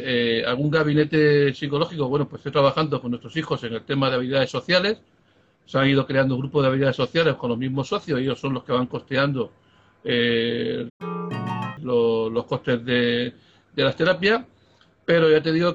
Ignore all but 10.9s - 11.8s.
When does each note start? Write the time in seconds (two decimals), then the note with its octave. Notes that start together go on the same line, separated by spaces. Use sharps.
11.01 F3 G3 D#4 G#4 A4
11.31 A#2 C#3 F#3 A3 F#4 D#5 A#5
11.47 D#5 A5 A#5
11.62 C4 D#5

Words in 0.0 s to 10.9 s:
eh, algún gabinete psicológico, bueno, pues esté trabajando con nuestros hijos en el tema de habilidades sociales. Se han ido creando grupos de habilidades sociales con los mismos socios, ellos son los que van costeando eh,